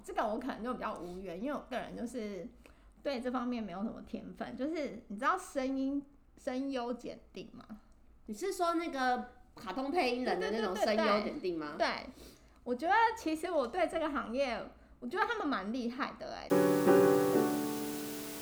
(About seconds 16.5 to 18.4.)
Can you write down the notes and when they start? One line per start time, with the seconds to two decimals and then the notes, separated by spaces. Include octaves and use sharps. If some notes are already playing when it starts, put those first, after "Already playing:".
Already playing: D3 F#3 C#4 G4 B4
16.86 D3 F#3 C#4 G4 B4
17.33 A3 D4 F#4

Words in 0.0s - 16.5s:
这个我可能就比较无缘，因为我个人就是对这方面没有什么天分。就是你知道声音声优检定吗？你是说那个？卡通配音人的那种声优点定吗？对，我觉得其实我对这个行业，我觉得他们蛮厉害的哎。